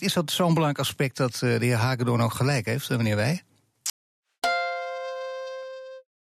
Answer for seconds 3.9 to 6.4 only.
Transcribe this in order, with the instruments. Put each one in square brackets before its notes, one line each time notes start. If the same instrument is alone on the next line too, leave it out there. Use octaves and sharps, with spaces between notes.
[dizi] C5 [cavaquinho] F5